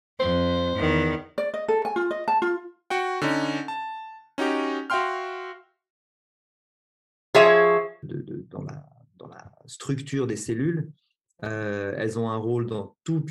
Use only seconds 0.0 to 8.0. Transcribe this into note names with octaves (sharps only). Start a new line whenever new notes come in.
F2 C5
E2 D#3
D5
D#5
A4
G#5
F4
D#5
A5
F4
F#4 F#5 G5
D3 C#4 D#4
A5
C#4 D#4 F#4 G4
F#4 E5 F5 G5 C6 F6
F3 G#4 C#5 E5